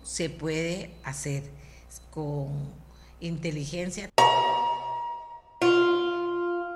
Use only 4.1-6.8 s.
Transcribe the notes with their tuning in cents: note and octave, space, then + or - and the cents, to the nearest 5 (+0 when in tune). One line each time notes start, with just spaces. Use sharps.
A#5 +30
F4 -5